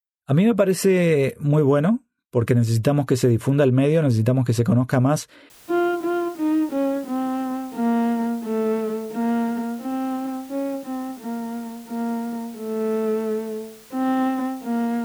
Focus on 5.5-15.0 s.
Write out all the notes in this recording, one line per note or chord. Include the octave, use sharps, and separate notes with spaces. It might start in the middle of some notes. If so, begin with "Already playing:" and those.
F4
F4
D#4
C#4
C4
A#3
A3
A#3
C4
C#4
C4
A#3
A#3
A3
C4
A#3